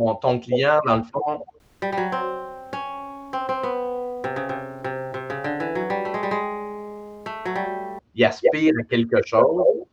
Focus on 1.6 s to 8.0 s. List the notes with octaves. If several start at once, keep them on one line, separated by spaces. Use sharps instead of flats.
G3
G3
F#3
C4
C#4
C4
C4
B3
C3
C#3
C3
C3
C3
C#3
D3
E3
F#3
G3
A3
G#3
G3
G#3
A3
F#3
G3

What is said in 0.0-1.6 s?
ton, client, dans le fond,